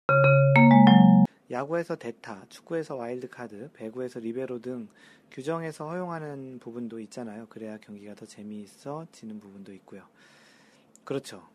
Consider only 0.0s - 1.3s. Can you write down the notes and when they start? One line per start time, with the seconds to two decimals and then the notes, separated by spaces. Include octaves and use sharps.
0.09 C#3
0.25 C#3
0.56 A#3
0.71 G#3
0.87 F#3